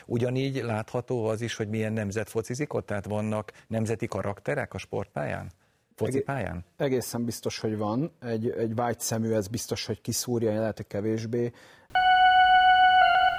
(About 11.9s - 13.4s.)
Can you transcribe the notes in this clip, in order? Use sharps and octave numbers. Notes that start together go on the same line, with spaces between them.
F#5
F5
F#5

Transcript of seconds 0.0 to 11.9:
Ugyanígy látható az is, hogy milyen nemzet focizik ott, tehát vannak nemzeti karakterek a sportpályán? Focipályán? Egészen biztos, hogy van. Egy, egy vágy szemű, ez biztos, hogy kiszúrja, lehet kevésbé